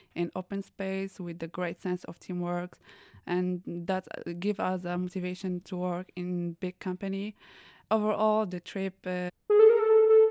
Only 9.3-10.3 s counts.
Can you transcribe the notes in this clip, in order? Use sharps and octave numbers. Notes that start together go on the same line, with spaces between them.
G#4
A4
A#4
A4
A4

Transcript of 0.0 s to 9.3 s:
in open space with a great sense of teamwork, and that give us a motivation to work in big company. Overall, the trip uh,